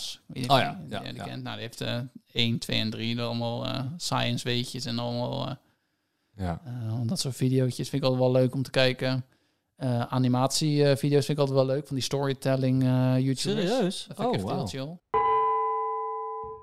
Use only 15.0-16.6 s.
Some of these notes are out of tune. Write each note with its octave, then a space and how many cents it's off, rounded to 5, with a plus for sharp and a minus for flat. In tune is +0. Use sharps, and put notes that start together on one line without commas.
A4 +0 G#5 -20 B5 +30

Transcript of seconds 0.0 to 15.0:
Oh ja, die- ja, die, ja. kent. Nou, die heeft eh 1, 2 en 3. Allemaal eh, science weetjes en allemaal eh, Ja. eh, dat soort video's. Vind ik altijd wel leuk om te kijken. Eh animatievideo's vind ik altijd wel leuk. Van die storytelling eh YouTubers. Serieus? Dat vind ik Oh, echt heel chill.